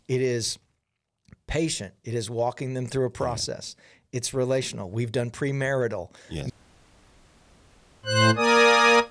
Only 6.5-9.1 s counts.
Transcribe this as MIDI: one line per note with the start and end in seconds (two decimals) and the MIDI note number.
8.06 8.31 45
8.06 8.31 72
8.06 8.31 90
8.36 8.99 58
8.36 8.99 70
8.36 8.99 74
8.36 8.99 80
8.36 8.99 87